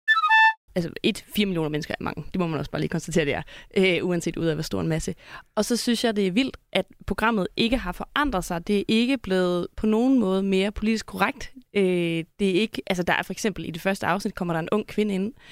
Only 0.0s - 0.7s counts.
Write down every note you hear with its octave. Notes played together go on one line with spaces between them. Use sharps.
A6
E6
D#6
A5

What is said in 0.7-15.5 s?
Altså, et, 4 millioner mennesker er mange. Det må man også bare lige konstatere, det er. Øh, uanset ud af, hvor stor en masse. Og så synes jeg, det er vildt, at programmet ikke har forandret sig. Det er ikke blevet på nogen måde mere politisk korrekt. Øh, det er ikke... Altså, der er for eksempel i det første afsnit, kommer der en ung kvinde ind,